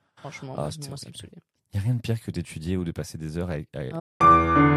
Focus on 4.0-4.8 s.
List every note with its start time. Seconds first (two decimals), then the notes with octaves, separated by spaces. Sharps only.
4.20 E2 D6
4.55 D3